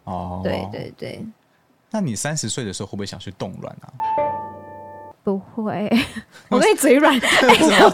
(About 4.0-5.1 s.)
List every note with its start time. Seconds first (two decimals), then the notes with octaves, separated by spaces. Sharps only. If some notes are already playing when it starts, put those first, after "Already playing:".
Already playing: A5
4.18 D5